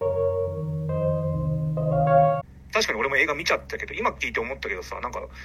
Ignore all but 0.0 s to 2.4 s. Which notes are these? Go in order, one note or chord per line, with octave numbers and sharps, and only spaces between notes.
F#2 C#3 A#4 C#5
F2 D#3
F2 D#3 C5 D#5
C2 C3 D#3
C#2 C3 D#3 C5 D#5
C#5 F5
C#5 F5
A#2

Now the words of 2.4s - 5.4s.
確かに俺も映画見ちゃったけど、今聞いて思ったけどさ、なんか、